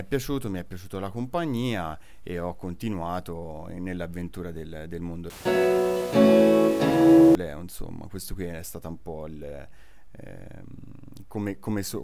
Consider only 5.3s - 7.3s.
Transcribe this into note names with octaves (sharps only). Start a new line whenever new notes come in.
F#3 B3 F#4 B4 E5
E3 A3 C#4 F#4
D#2 C#3 E3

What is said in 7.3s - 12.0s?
Leo, insomma, questo qui è stato un po' il... Eh, come, come, so,